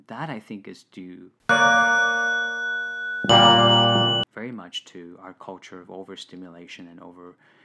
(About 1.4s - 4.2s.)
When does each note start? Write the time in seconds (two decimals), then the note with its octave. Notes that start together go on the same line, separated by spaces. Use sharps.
1.49 A#3 C#5 D5 F#6
3.29 A#2 G3 A#3 F#7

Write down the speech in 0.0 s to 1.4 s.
that I think is due